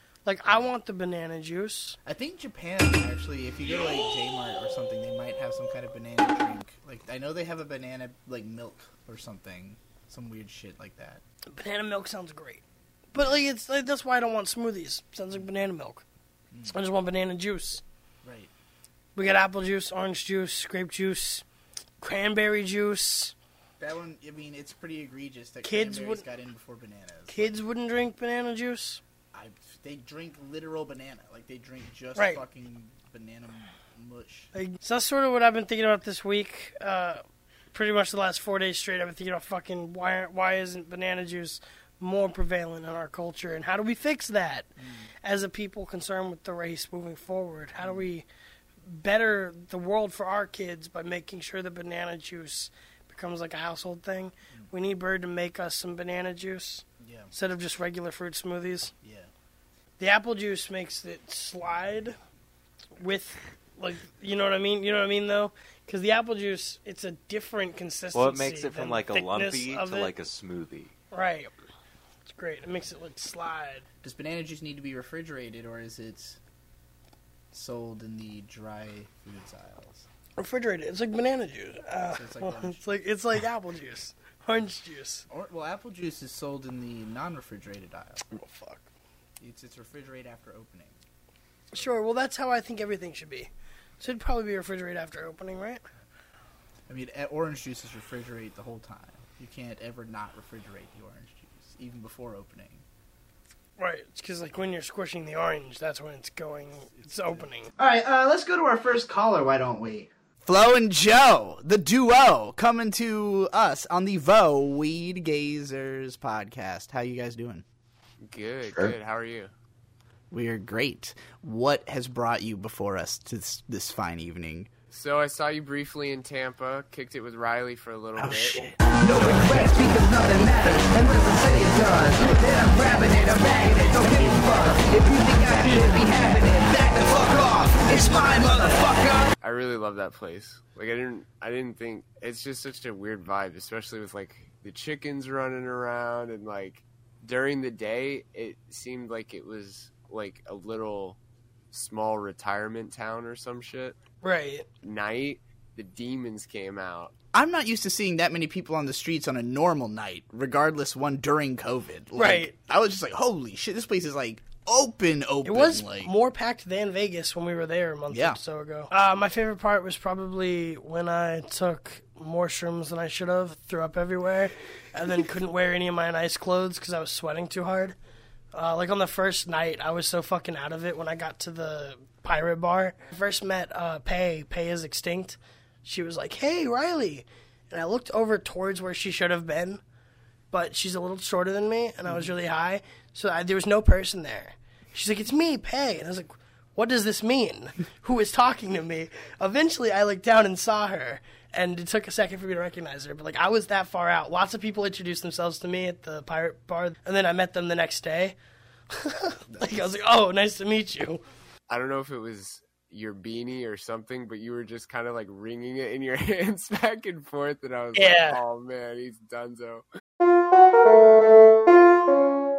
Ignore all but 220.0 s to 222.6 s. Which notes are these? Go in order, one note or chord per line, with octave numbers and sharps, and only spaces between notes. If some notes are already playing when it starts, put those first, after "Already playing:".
F4
F#4
A#4
A3
A3
F4
C#4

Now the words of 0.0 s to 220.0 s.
Like I want the banana juice. I think Japan actually, if you go to like Kmart or something, they might have some kind of banana drink. Like I know they have a banana like milk or something, some weird shit like that. Banana milk sounds great, but like it's like, that's why I don't want smoothies. Sounds like banana milk. Hmm. I just want banana juice. Right. We got apple juice, orange juice, grape juice, cranberry juice. That one, I mean, it's pretty egregious that Kids would- got in before bananas. Kids wouldn't drink banana juice. I, they drink literal banana, like they drink just Right. fucking banana mush. Like, so that's sort of what I've been thinking about this week. Uh, pretty much the last four days straight, I've been thinking about fucking why why isn't banana juice more prevalent in our culture, and how do we fix that as a people concerned with the race moving forward? How do we better the world for our kids by making sure that banana juice becomes like a household thing? We need Bird to make us some banana juice Yeah, instead of just regular fruit smoothies. yeah. The apple juice makes it slide with, like, you know what I mean? You know what I mean, though? Because the apple juice, it's a different consistency. Well, it makes it from like a lumpy to it. like a smoothie. Right. It's great. It makes it like slide. Does banana juice need to be refrigerated, or is it sold in the dry foods aisles? Refrigerated. It's like banana juice. Uh, So it's like orange. it's like it's like apple juice, orange juice. Or well, apple juice is sold in the non-refrigerated aisle. Oh fuck. It's it's refrigerated after opening. Sure. Well, that's how I think everything should be. Should probably be refrigerated after opening, right? I mean, orange juice is refrigerated the whole time. You can't ever not refrigerate the orange juice, even before opening. Right. It's because like when you're squishing the orange, that's when it's going. It's opening. All right, uh, let's go to our first caller. Why don't we? Flow and Joe, the duo, coming to us on the Vo Weed Gazers podcast. How you guys doing? Good, good. How are you? We are great. What has brought you before us to this, this fine evening? So I saw you briefly in Tampa, kicked it with Riley for a little Oh bit. shit! No regrets because nothing matters. And what the say it does? Then I'm grabbing it, I'm bagging it, don't give a fuck. If you think I should be having it, back the fuck off. It's mine, motherfucker. I really love that place. Like I didn't, I didn't think it's just such a weird vibe, especially with like the chickens running around and like during the day, it seemed like it was like a little small retirement town or some shit. Right. Night, the demons came out. I'm not used to seeing that many people on the streets on a normal night, regardless one during COVID. Like, Right. I was just like, holy shit, this place is like open, open. It was like, more packed than Vegas when we were there a month Yeah. or so ago. Uh, my favorite part was probably when I took more shrooms than I should have, threw up everywhere, and then couldn't wear any of my nice clothes because I was sweating too hard. Uh, like on the first night, I was so fucking out of it when I got to the pirate bar. I first met uh, Pay. Pay is extinct. She was like, "Hey, Riley," and I looked over towards where she should have been, but she's a little shorter than me, and I was mm-hmm. really high, so I, there was no person there. She's like, "It's me, Pay," and I was like, "What does this mean? Who is talking to me?" Eventually, I looked down and saw her, and it took a second for me to recognize her. But like, I was that far out. Lots of people introduced themselves to me at the pirate bar, and then I met them the next day. like I was like, "Oh, nice to meet you." I don't know if it was your beanie or something, but you were just kind of like wringing it in your hands back and forth, and I was Yeah. like, "Oh man, he's donezo."